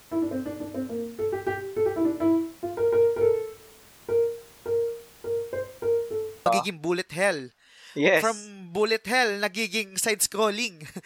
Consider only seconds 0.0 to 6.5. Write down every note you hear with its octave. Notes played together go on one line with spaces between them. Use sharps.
E4
D4
C4
D4
D4
C4
A#3
A4
G4
G4
A4
G4
E4
D4
E4
F4
A#4
A#4
A#4
A4
A#4
A#4
A#4
C5
A#4
A4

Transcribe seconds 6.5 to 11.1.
magiging bullet hell. yes. From bullet hell, nagiging side-scrolling.